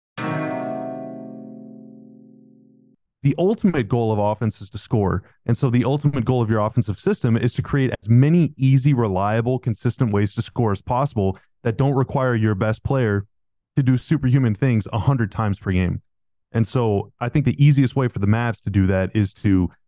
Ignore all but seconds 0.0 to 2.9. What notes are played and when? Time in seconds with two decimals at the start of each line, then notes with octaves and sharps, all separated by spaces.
0.17 C3 D#3 F#3 A3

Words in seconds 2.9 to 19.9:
the ultimate goal of offense is to score. And so the ultimate goal of your offensive system is to create as many easy, reliable, consistent ways to score as possible that don't require your best player to do superhuman things a hundred times per game. And so I think the easiest way for the Mavs to do that is to